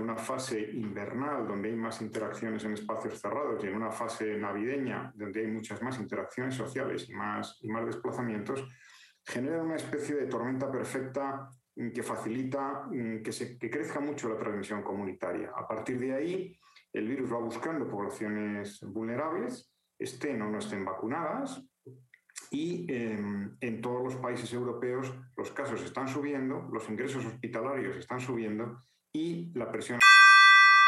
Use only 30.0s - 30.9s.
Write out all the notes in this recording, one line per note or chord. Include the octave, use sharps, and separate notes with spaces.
D6 G6 B6 D#7